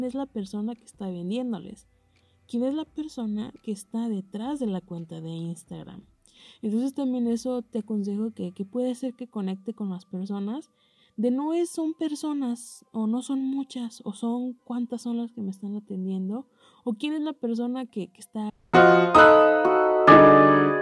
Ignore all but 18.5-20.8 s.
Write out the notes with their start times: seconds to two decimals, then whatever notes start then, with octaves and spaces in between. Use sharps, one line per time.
18.73 F3 F#4 C5 D#5 F5
19.15 D#4 A4 B5 D#6 E6 F#6
19.65 F#4
20.07 D3 G3 D#4 G#4 D5 D#5